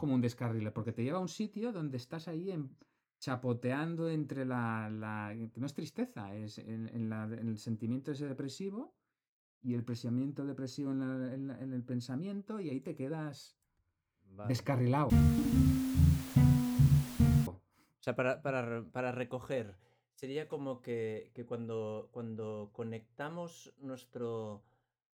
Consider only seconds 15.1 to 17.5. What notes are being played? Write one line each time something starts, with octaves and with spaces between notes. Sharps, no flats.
F1 D#2 D3 A#3
D4
C#4
F1 D#2 D3 C4
E1 E2 C#3
E1 E2 C#3 B3
E1 D2 C#3
E1 D2 C#3 A#3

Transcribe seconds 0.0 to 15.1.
como un descarrile, porque te lleva a un sitio donde estás ahí en- chapoteando entre la, la- no es tristeza, es en, en la- en el sentimiento ese depresivo y el pensamiento depresivo en, la- en la- en el pensamiento y ahí te quedas vale. descarrilado.